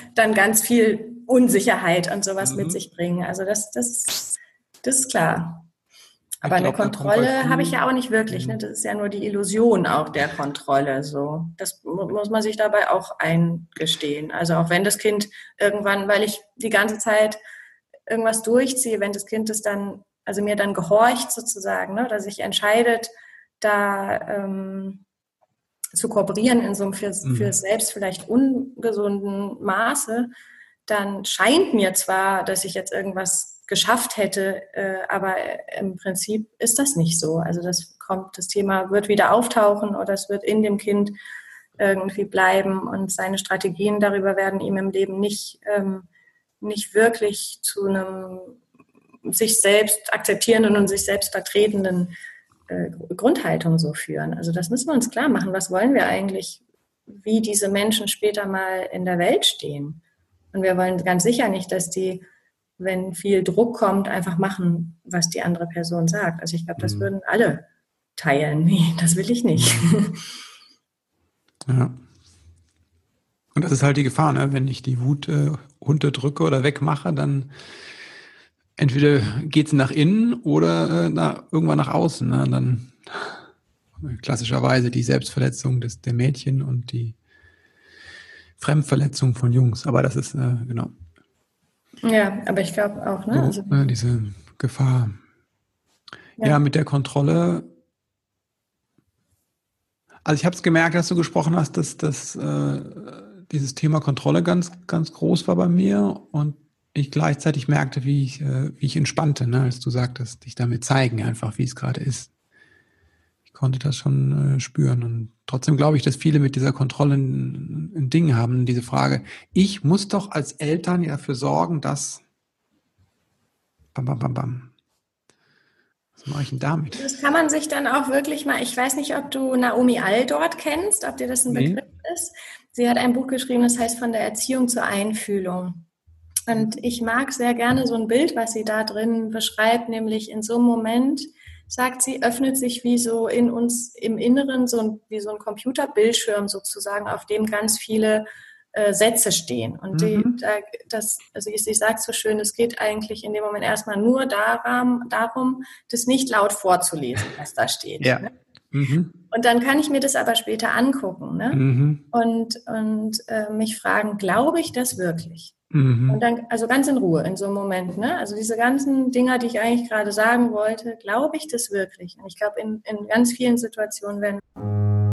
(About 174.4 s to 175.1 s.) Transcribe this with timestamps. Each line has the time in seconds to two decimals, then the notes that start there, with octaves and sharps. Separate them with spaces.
174.56 G#2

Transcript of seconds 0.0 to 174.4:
dann ganz viel Unsicherheit und sowas mhm. mit sich bringen. Also das, das, das ist klar. Aber eine Kontrolle habe ich ja auch nicht wirklich. Ne? Das ist ja nur die Illusion auch der Kontrolle. So, das muss man sich dabei auch eingestehen. Also auch wenn das Kind irgendwann, weil ich die ganze Zeit irgendwas durchziehe, wenn das Kind es dann, also mir dann gehorcht sozusagen, ne? dass sich entscheidet, da ähm, zu kooperieren in so einem für, mhm. für selbst vielleicht ungesunden Maße, dann scheint mir zwar, dass ich jetzt irgendwas geschafft hätte, äh, aber im Prinzip ist das nicht so. Also das kommt, das Thema wird wieder auftauchen oder es wird in dem Kind irgendwie bleiben und seine Strategien darüber werden ihm im Leben nicht, ähm, nicht wirklich zu einem sich selbst akzeptierenden und sich selbst vertretenden äh, Grundhaltung so führen. Also das müssen wir uns klar machen. Was wollen wir eigentlich, wie diese Menschen später mal in der Welt stehen? Und wir wollen ganz sicher nicht, dass die, wenn viel Druck kommt, einfach machen, was die andere Person sagt. Also ich glaube, das mhm. würden alle teilen. Nee, das will ich nicht. Ja. Und das ist halt die Gefahr, ne? wenn ich die Wut äh, unterdrücke oder wegmache, dann entweder geht es nach innen oder äh, na, irgendwann nach außen. Ne? dann klassischerweise die Selbstverletzung des, der Mädchen und die Fremdverletzung von Jungs. Aber das ist, äh, genau. Ja, aber ich glaube auch, ne? Also, äh, diese Gefahr. Ja. ja, mit der Kontrolle. Also ich habe es gemerkt, dass du gesprochen hast, dass, dass äh, dieses Thema Kontrolle ganz, ganz groß war bei mir und ich gleichzeitig merkte, wie ich, äh, wie ich entspannte, ne, als du sagtest, dich damit zeigen, einfach wie es gerade ist. Ich konnte das schon äh, spüren. Und trotzdem glaube ich, dass viele mit dieser Kontrolle ein, ein Ding haben, diese Frage, ich muss doch als Eltern dafür sorgen, dass bam, bam, bam, bam. Was mache ich denn damit? Das kann man sich dann auch wirklich mal, ich weiß nicht, ob du Naomi All dort kennst, ob dir das ein nee. Begriff ist. Sie hat ein Buch geschrieben, das heißt von der Erziehung zur Einfühlung. Und ich mag sehr gerne so ein Bild, was sie da drin beschreibt, nämlich in so einem Moment, sagt sie, öffnet sich wie so in uns im Inneren so ein, wie so ein Computerbildschirm sozusagen, auf dem ganz viele äh, Sätze stehen. Und die, mhm. da, das, also ich, ich sage so schön, es geht eigentlich in dem Moment erstmal nur darum, darum, das nicht laut vorzulesen, was da steht. Ja. Ne? Mhm. Und dann kann ich mir das aber später angucken ne? Mhm. und, und äh, mich fragen, glaube ich das wirklich? Mhm. Und dann, also ganz in Ruhe in so einem Moment, ne? Also diese ganzen Dinger, die ich eigentlich gerade sagen wollte, glaube ich das wirklich? Und ich glaube, in, in ganz vielen Situationen werden